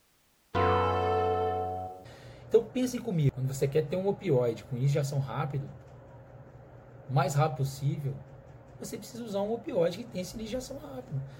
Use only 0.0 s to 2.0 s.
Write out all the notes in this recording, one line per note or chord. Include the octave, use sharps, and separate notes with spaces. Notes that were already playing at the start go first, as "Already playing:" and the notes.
F#2 B3 F4 A4 B4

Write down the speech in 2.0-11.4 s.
Então pensem comigo, quando você quer ter um opioide com ação rápido, o mais rápido possível, você precisa usar um opioide que tem de ação rápido.